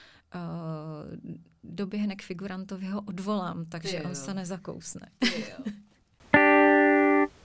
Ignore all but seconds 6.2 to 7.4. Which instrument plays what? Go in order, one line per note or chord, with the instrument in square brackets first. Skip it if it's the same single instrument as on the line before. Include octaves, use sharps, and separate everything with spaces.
[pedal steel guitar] D4 G4